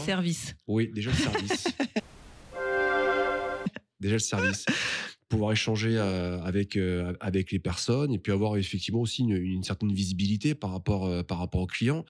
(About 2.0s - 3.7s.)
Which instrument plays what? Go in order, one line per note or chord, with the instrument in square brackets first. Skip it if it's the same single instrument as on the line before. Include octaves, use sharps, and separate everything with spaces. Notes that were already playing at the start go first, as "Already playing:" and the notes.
[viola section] D4 G4 C5 F5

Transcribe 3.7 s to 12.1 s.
déjà le service. Pouvoir échanger euh, avec euh, avec les personnes et puis avoir effectivement aussi une, une certaine visibilité par rapport euh, par rapport aux clients.